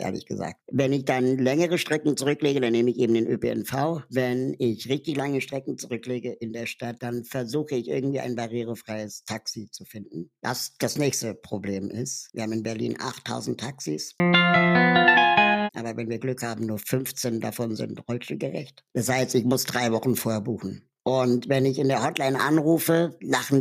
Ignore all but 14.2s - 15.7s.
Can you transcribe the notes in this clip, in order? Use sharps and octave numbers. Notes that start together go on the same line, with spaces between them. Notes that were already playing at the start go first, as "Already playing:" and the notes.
Already playing: F3
F4 F5
F3 E5
B3
F4
A5
F4 G#5
G#3 G#5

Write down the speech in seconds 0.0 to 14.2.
ehrlich gesagt. Wenn ich dann längere Strecken zurücklege, dann nehme ich eben den ÖPNV. Wenn ich richtig lange Strecken zurücklege in der Stadt, dann versuche ich irgendwie ein barrierefreies Taxi zu finden. Das das nächste Problem ist. Wir haben in Berlin 8000 Taxis,